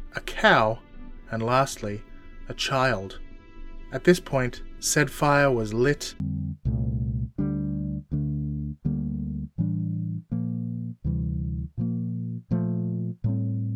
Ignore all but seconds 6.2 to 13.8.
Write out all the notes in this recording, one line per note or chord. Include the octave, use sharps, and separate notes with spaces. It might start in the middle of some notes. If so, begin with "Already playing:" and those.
Already playing: F2 D3 G3 C4
C2 A#2 A3
D2 D3 G3 D4
D2 D3 A3 D4
D2 D3 G3 A#3
A2 E3 G3 D4
A#2 F3 A#3
D2 C3 E3 G3
A#2 F3 A#3
A#2 F3 A3
A2 G3 C4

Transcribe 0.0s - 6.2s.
a cow, and lastly, a child. At this point, Said fire was lit,